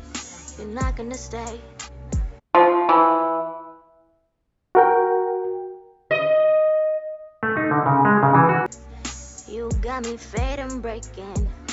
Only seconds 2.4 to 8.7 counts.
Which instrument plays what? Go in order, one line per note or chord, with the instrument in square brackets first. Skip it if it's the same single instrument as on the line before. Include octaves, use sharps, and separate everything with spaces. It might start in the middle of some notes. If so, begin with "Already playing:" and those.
[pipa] F3
E3
[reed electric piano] F#4 A#4 G5
[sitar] D#5
[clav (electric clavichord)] A3
D#4
D3
C#3
G#3
C#3
E3
F#4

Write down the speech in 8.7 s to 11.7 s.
You got me fading, breaking.